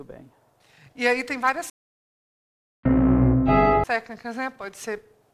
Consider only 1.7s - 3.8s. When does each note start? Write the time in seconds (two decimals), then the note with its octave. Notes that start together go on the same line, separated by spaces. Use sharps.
2.85 B1 C3 C4
3.47 G1 G#4 E5